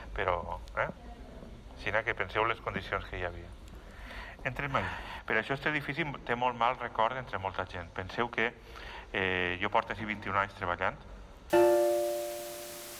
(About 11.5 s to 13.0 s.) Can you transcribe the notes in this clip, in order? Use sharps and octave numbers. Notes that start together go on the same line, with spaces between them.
F4 D5 A5